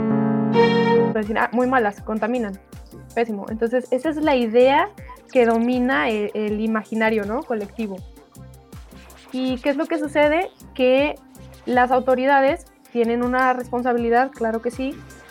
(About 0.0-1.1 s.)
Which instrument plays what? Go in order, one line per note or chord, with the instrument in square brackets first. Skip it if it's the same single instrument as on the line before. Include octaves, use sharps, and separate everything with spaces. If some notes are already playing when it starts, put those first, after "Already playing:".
Already playing: [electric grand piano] C#3 F#3 A3
C#3
[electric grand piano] F#3 [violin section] A#4
[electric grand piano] C#3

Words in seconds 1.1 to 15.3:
Va a decir, ah, muy malas, contaminan, pésimo. Entonces, esa es la idea que domina el, el imaginario, ¿no? Colectivo. ¿Y qué es lo que sucede? Que las autoridades tienen una responsabilidad, claro que sí,